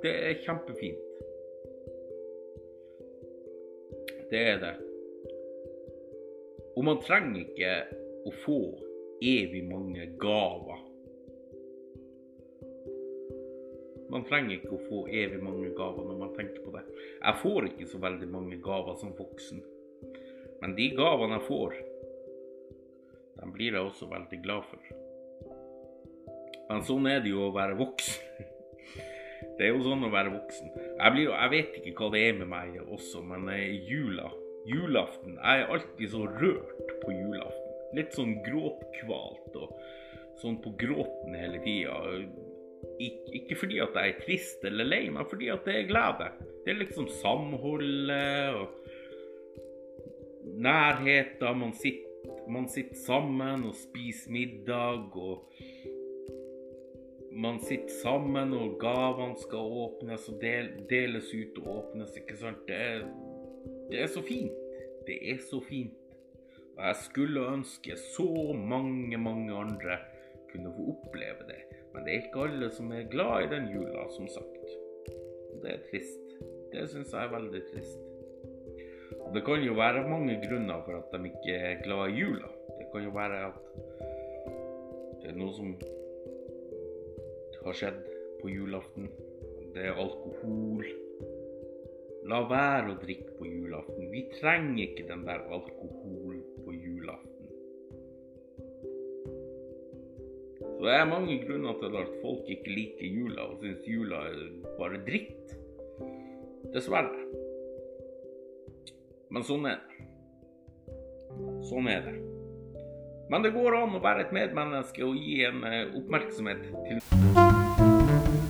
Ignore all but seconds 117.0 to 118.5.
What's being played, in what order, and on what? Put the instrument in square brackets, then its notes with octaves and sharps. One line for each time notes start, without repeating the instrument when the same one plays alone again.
[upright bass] F#2
G2
[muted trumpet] F4
[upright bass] G#2
[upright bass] A2 [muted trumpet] E4
[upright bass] C#3
D3
D#3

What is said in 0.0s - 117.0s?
det er kjempefint. Det er det. Og man trenger ikke å få evig mange gaver. Man trenger ikke å få evig mange gaver når man tenker på det. Jeg får ikke så veldig mange gaver som voksen. Men de gavene jeg får, de blir jeg også veldig glad for. Men sånn er det jo å være voksen. Det er jo sånn å være voksen. Jeg, blir, jeg vet ikke hva det er med meg også, men jula, julaften Jeg er alltid så rørt på julaften. Litt sånn gråtkvalt og sånn på gråten hele tida. Ik ikke fordi at jeg er trist eller lei, men fordi at det er glede. Det er liksom samholdet og nærheten. Man sitter, man sitter sammen og spiser middag. og man sitter sammen, og gavene skal åpnes og del, deles ut og åpnes. ikke sant? Det er, det er, så fint. Det er så fint. Og jeg skulle ønske så mange, mange andre kunne få oppleve det. Men det er ikke alle som er glad i den jula, som sagt. Og det er trist. Det syns jeg er veldig trist. Og det kan jo være mange grunner for at de ikke er glad i jula. Det kan jo være at det er noe som har skjedd på julaften. Det er alkohol. La være å drikke på julaften. Vi trenger ikke den der alkoholen Så det er mange grunner til at folk ikke liker jula og syns jula er bare dritt. Dessverre. Men sånn er det. Sånn er det. Men det går an å være et medmenneske og gi en eh, oppmerksomhet til